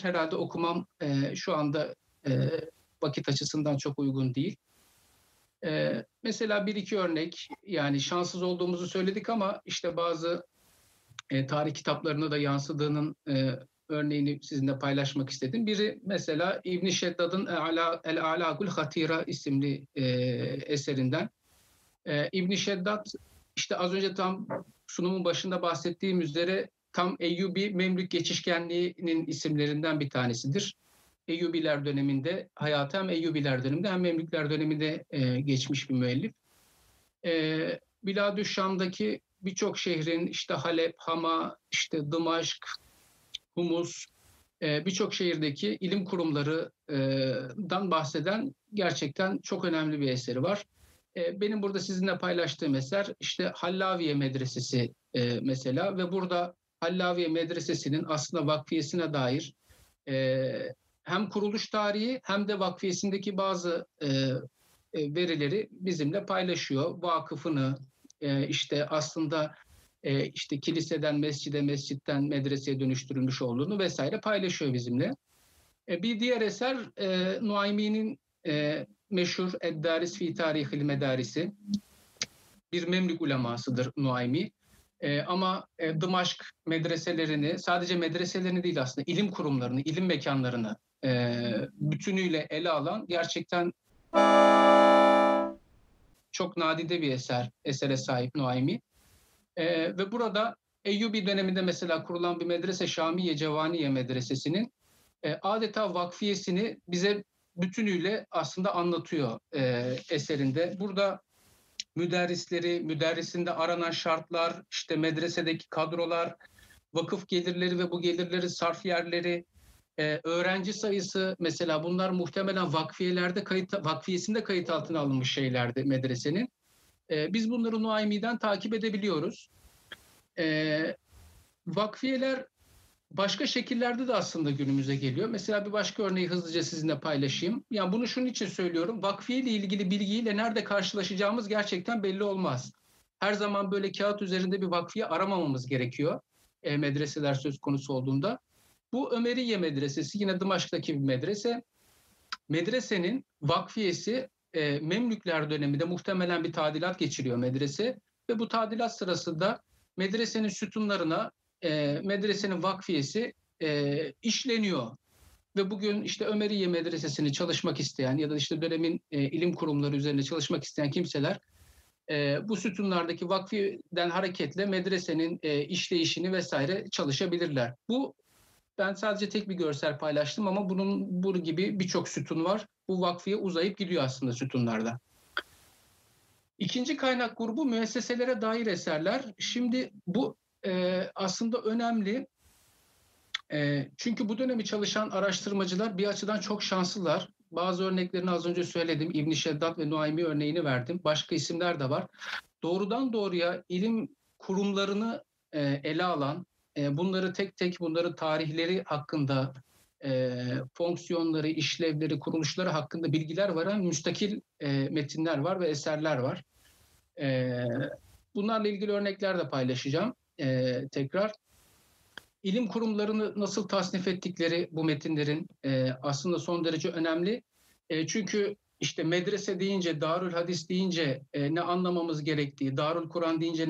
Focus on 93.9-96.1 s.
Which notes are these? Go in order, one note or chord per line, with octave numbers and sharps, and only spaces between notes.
G#3 C4 E4 D5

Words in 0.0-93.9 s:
Herhalde okumam e, şu anda e, vakit açısından çok uygun değil. Ee, mesela bir iki örnek yani şanssız olduğumuzu söyledik ama işte bazı e, tarih kitaplarına da yansıdığının e, örneğini sizinle paylaşmak istedim. Biri mesela İbn Şeddad'ın El Alagul Hatira isimli e, eserinden. E, İbn Şeddad işte az önce tam sunumun başında bahsettiğim üzere tam Eyyubi Memlük geçişkenliğinin isimlerinden bir tanesidir. Eyyubiler döneminde hayatı hem Eyyubiler döneminde hem Memlükler döneminde e, geçmiş bir müellif. E, Biladü Şam'daki birçok şehrin işte Halep, Hama, işte Dımaşk, Humus, e, birçok şehirdeki ilim kurumlarından bahseden gerçekten çok önemli bir eseri var. E, benim burada sizinle paylaştığım eser işte Hallaviye Medresesi e, mesela ve burada Hallaviye Medresesi'nin aslında vakfiyesine dair e, hem kuruluş tarihi hem de vakfiyesindeki bazı verileri bizimle paylaşıyor. Vakıfını işte aslında işte kiliseden mescide, mescitten medreseye dönüştürülmüş olduğunu vesaire paylaşıyor bizimle. Bir diğer eser Nuaymi'nin meşhur Eddaris fi Tarihil Medarisi. Bir Memlük ulemasıdır Nuaymi. E, ama e, Dımaşk medreselerini, sadece medreselerini değil aslında ilim kurumlarını, ilim mekanlarını e, bütünüyle ele alan gerçekten